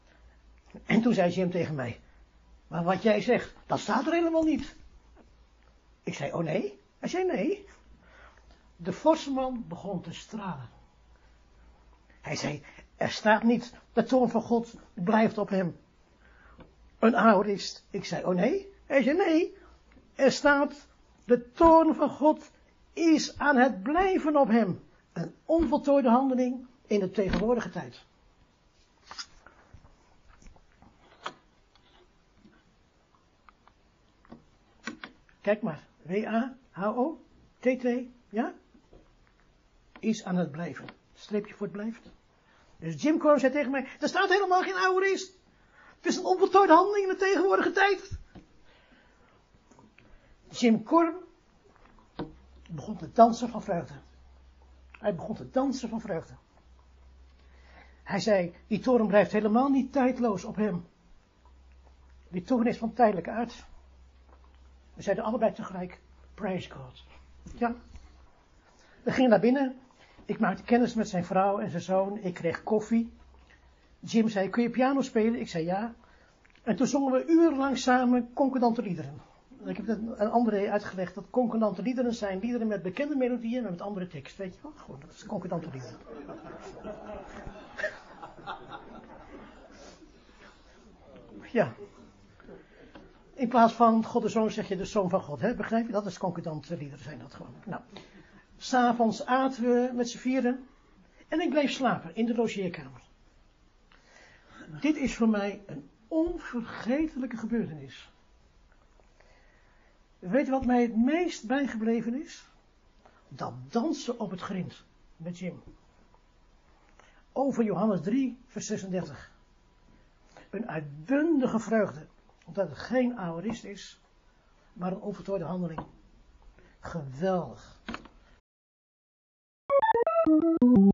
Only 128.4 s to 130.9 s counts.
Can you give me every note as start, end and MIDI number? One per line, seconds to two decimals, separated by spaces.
129.70 129.79 73
129.82 129.91 81
129.94 130.03 70
130.07 130.24 76
130.26 130.40 63
130.42 130.57 64
130.62 130.75 59
130.76 130.91 55